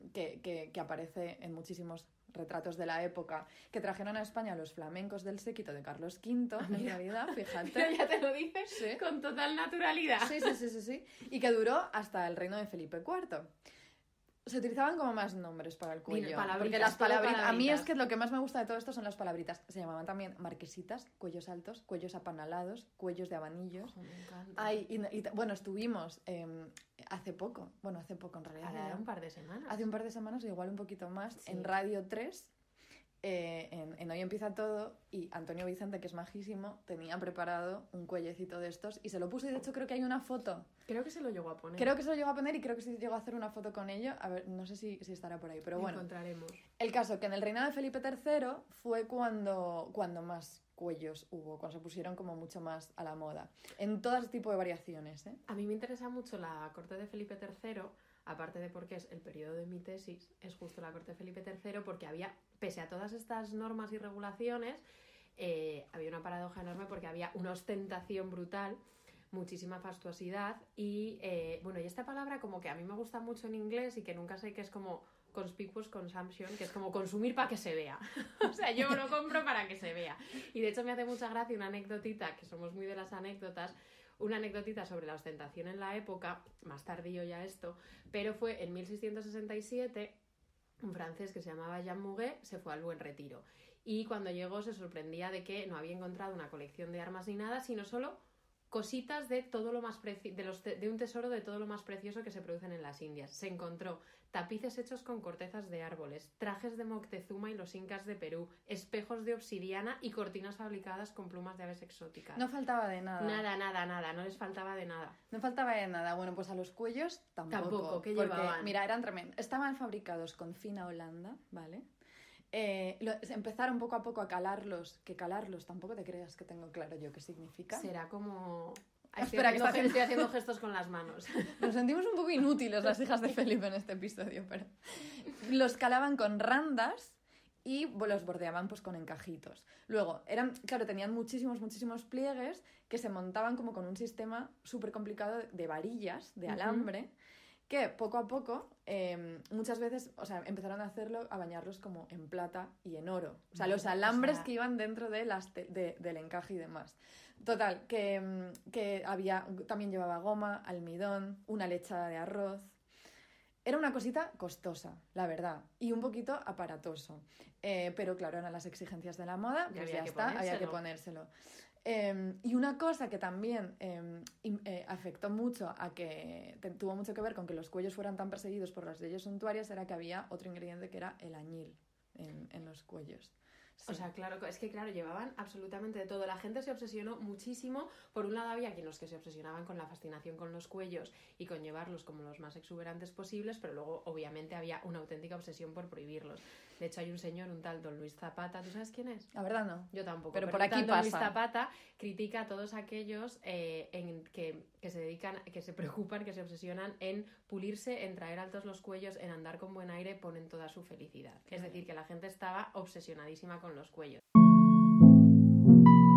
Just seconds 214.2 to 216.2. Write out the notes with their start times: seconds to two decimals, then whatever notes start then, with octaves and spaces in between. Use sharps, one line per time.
214.35 D3 F3 A3 C#6
215.00 A2 E3 A3 C4
215.65 C3 F3 A#3
215.86 B5